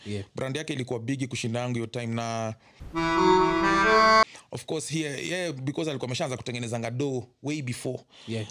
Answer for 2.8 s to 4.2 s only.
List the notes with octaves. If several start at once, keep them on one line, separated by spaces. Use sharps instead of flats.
E3
F#3
E3
G3
A3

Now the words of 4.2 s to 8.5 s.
of course here yeah, because alikuwa ameshaanza kutengenezanga do way before. Yeah.